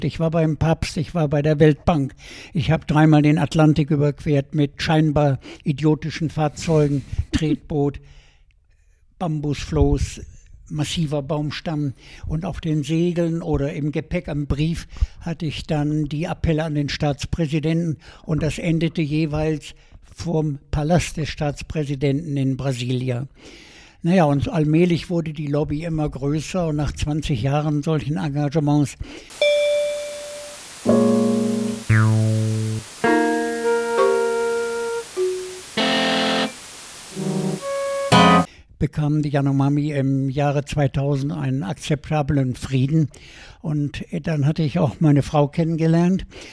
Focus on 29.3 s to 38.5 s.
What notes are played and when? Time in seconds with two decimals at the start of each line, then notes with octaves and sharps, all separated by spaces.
29.42 D5
30.85 A#2 G#3 A#3 C#5
31.90 A2
33.04 A#3 D#4 F4 A4
33.25 D#4
33.63 A#4
33.98 G4 C5 C#6
35.17 F#4
35.78 A3 C4
37.13 D#3 F#3 G3
37.62 C#5
38.12 F2 G#3 A3 C#4 B4 C5 F#5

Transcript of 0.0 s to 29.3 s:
Ich war beim Papst, ich war bei der Weltbank. Ich habe dreimal den Atlantik überquert mit scheinbar idiotischen Fahrzeugen, Tretboot, Bambusfloß, massiver Baumstamm und auf den Segeln oder im Gepäck am Brief hatte ich dann die Appelle an den Staatspräsidenten und das endete jeweils vom Palast des Staatspräsidenten in Brasilia. Naja, und allmählich wurde die Lobby immer größer und nach 20 Jahren solchen Engagements